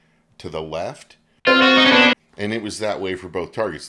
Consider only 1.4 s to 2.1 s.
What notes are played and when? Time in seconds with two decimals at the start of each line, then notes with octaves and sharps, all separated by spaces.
1.47 C4 F4 C5
1.62 F#4
1.77 D#4
1.86 C#4
1.91 B3 D4 B4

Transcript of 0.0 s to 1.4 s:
to the left.